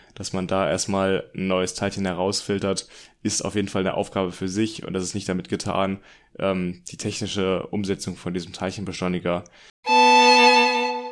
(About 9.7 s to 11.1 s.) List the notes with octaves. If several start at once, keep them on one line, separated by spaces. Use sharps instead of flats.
B3 A5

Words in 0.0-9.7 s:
dass man da erstmal ein neues Teilchen herausfiltert, ist auf jeden Fall eine Aufgabe für sich und das ist nicht damit getan, ähm, die technische Umsetzung von diesem Teilchenbeschleuniger